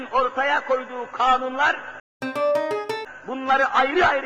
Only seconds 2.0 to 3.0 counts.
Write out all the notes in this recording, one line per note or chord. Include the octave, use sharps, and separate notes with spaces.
C4
D4
D#4
G#4
A4